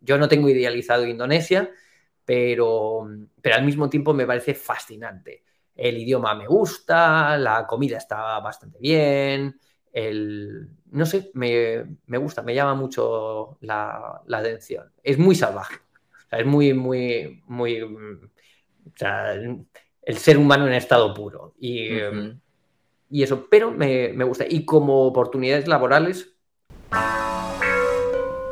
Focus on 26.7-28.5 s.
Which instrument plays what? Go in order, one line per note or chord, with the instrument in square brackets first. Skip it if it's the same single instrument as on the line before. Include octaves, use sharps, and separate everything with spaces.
[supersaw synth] F#2 C#5 D#6 [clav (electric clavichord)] A2 A3
[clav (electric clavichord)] C4 C#4 A4 [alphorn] B4
[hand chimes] C5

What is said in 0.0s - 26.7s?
Yo no tengo idealizado Indonesia, pero, pero al mismo tiempo me parece fascinante. El idioma me gusta, la comida está bastante bien, el, no sé, me, gusta, me llama mucho la, atención. Es muy salvaje, es muy, muy, muy, o sea, el ser humano en estado puro. Y, y eso, pero me, gusta. Y como oportunidades laborales,